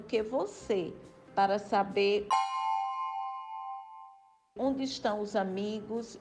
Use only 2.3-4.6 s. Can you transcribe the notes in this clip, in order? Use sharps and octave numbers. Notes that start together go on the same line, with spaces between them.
G5 A5 C6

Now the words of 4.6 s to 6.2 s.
onde estão os amigos,